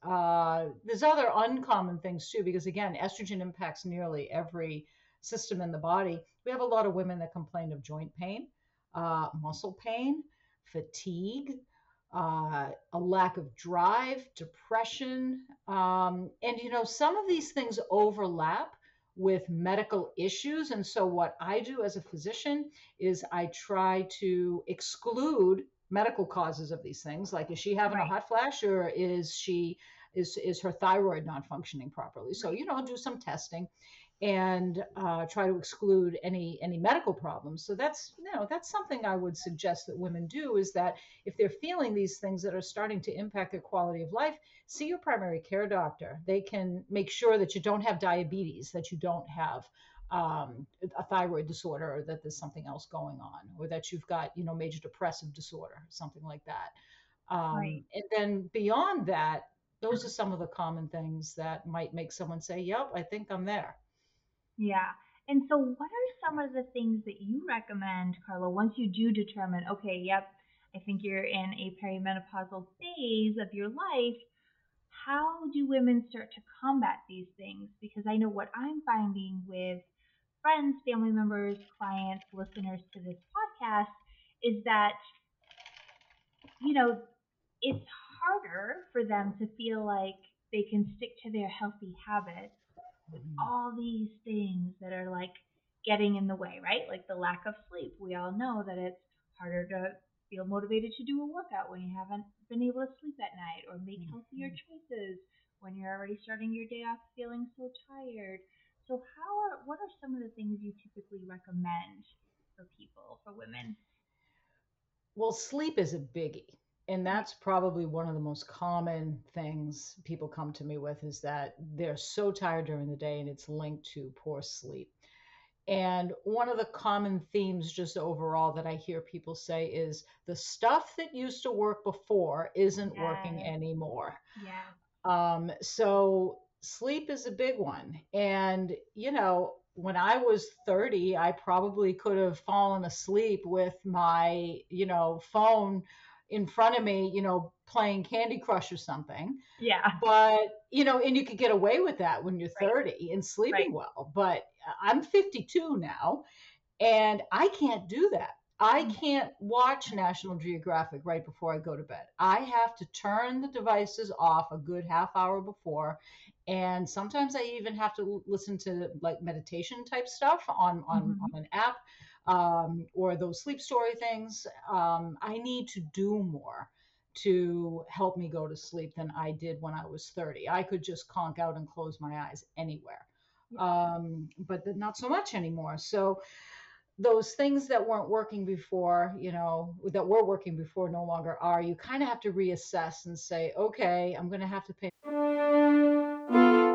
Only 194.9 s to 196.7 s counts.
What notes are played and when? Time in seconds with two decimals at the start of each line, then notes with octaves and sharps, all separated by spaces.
195.07 D4
196.31 B3 F4 A4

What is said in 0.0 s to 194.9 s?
Uh, there's other uncommon things too, because again, estrogen impacts nearly every system in the body. We have a lot of women that complain of joint pain, uh, muscle pain, fatigue. Uh, a lack of drive, depression. Um, and, you know, some of these things overlap with medical issues. And so, what I do as a physician is I try to exclude medical causes of these things. Like, is she having right. a hot flash or is she is is her thyroid not functioning properly? So, you know, do some testing and uh, try to exclude any any medical problems. So that's you know that's something I would suggest that women do is that if they're feeling these things that are starting to impact their quality of life, see your primary care doctor. They can make sure that you don't have diabetes, that you don't have um, a thyroid disorder, or that there's something else going on, or that you've got you know major depressive disorder, something like that. Um, right. And then beyond that, those are some of the common things that might make someone say, "Yep, I think I'm there." Yeah. And so, what are some of the things that you recommend, Carla, once you do determine, okay, yep, I think you're in a perimenopausal phase of your life? How do women start to combat these things? Because I know what I'm finding with friends, family members, clients, listeners to this podcast is that, you know, it's harder for them to feel like they can stick to their healthy habits with mm-hmm. all these things that are like getting in the way, right? Like the lack of sleep. We all know that it's harder to feel motivated to do a workout when you haven't been able to sleep at night or make mm-hmm. healthier choices when you're already starting your day off feeling so tired. So how are what are some of the things you typically recommend for people, for women? Well, sleep is a biggie and that's probably one of the most common things people come to me with is that they're so tired during the day and it's linked to poor sleep. And one of the common themes, just overall, that I hear people say is the stuff that used to work before isn't yeah. working anymore. Yeah. Um, so sleep is a big one. And, you know, when I was 30, I probably could have fallen asleep with my, you know, phone in front of me, you know, playing Candy Crush or something. Yeah. But, you know, and you could get away with that when you're 30 right. and sleeping right. well. But I'm 52 now and I can't do that. I mm. can't watch National Geographic right before I go to bed. I have to turn the devices off a good half hour before. And sometimes I even have to listen to like meditation type stuff on, on, mm-hmm. on an app um, or those sleep story things. Um, I need to do more to help me go to sleep than I did when I was 30. I could just conk out and close my eyes anywhere. Um, but not so much anymore. So, those things that weren't working before, you know, that were working before no longer are, you kind of have to reassess and say, okay, I'm going to have to pay